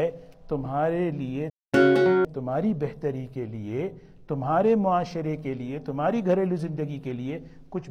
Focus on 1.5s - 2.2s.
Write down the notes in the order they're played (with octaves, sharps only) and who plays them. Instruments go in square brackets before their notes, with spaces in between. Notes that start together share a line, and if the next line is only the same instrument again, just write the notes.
[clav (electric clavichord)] C#3 [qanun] C#4 F#4
[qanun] C#4 F#4
[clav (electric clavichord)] F#3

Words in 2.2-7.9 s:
تمہاری بہتری کے لیے، تمہارے معاشرے کے لیے، تمہاری گھریلو زندگی کے لیے کچھ